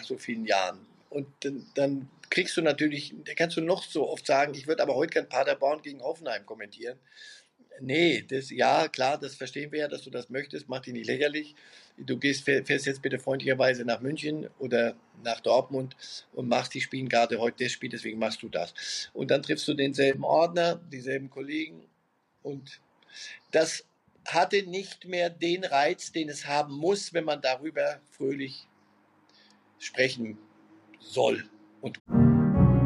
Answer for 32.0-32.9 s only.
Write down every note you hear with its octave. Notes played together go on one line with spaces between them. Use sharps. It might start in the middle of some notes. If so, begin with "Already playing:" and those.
C2 F#2 C3 D#3 G3 A#3
B1 F2 D3 F#3 C#4